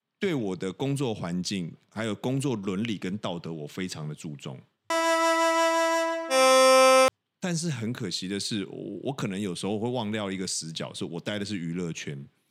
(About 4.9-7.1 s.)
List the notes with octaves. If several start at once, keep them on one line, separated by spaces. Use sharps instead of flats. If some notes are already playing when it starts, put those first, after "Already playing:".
Already playing: E4
C4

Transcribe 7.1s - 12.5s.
但是很可惜的是，我我可能有时候会忘掉一个死角，是我待的是娱乐圈，